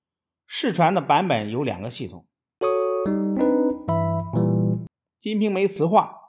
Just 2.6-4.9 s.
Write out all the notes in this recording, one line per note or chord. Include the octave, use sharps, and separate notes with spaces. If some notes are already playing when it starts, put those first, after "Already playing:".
F#4 A4 C#5 C#6 D#6
G3 D#4
C4 D4 D#4 B4
G2 E3 E5 B5
A#2 E3 G3